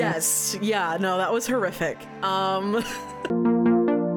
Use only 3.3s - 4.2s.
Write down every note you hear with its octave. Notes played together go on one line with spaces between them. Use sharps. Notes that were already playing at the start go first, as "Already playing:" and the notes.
Already playing: F3 A#3 F4
A#3
A#3
D4